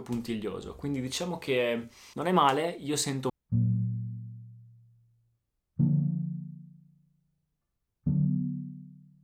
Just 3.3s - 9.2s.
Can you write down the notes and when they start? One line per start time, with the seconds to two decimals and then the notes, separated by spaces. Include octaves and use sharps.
3.52 A#2 F#3 A#3
5.79 D3 F3 A#3 D4
8.06 D3 F#3 B3 D4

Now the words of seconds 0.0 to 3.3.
puntiglioso. Quindi diciamo che non è male, io sento